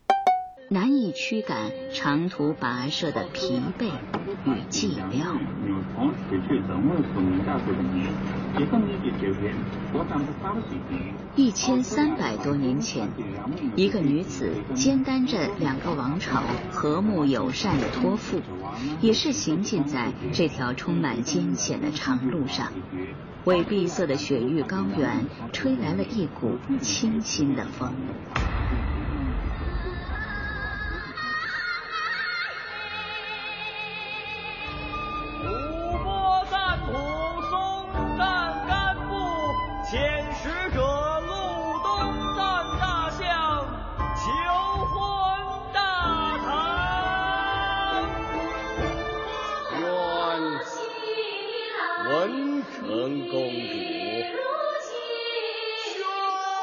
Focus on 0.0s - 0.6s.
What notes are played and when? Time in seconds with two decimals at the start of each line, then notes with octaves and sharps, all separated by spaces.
0.10 G5
0.27 F#5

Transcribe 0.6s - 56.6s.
难以驱赶长途跋涉的疲惫与寂寥。一千三百多年前，一个女子肩担着两个王朝和睦友善的托付，也是行进在这条充满艰险的长路上，为闭塞的雪域高原吹来了一股清新的风。文成公